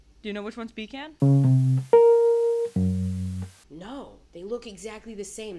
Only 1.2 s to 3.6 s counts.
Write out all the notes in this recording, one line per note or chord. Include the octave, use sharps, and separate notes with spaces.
C#3
C3
A#4
F#2